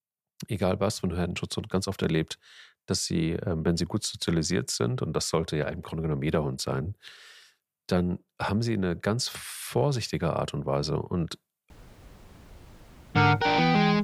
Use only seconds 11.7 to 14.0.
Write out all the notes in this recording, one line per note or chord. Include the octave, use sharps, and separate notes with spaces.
G#2 D3 A#4 F#5
D4 A#4 G5 F#6
E3 B3
G#3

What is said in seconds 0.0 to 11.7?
egal was von Herdenschutzhund, ganz oft erlebt, dass sie, ähm, wenn sie gut sozialisiert sind, und das sollte ja im Grunde genommen jeder Hund sein, dann haben sie eine ganz vorsichtige Art und Weise und